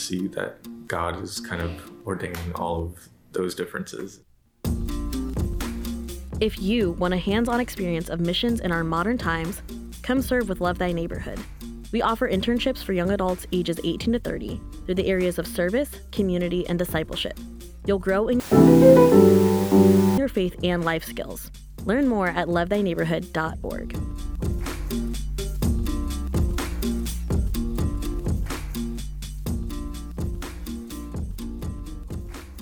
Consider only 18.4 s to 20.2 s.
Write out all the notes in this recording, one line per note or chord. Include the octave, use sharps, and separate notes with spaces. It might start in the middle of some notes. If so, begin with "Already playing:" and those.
D2 C3 E3 A4
B4
C5
B4
G2 F#3 A4
G2 F#3